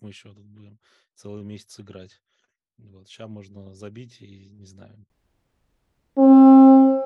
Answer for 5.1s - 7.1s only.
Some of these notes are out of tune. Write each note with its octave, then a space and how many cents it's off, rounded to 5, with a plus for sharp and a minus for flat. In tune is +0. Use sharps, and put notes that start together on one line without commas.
C4 +35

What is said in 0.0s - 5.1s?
мы еще тут будем целый месяц играть. Вот, сейчас можно забить и, не знаю,